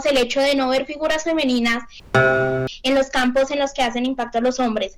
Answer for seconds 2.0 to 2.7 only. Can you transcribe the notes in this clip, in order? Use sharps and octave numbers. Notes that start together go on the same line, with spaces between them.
C3